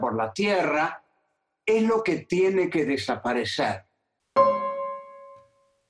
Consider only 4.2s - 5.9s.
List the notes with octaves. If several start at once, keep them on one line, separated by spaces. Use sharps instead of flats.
C#5 C6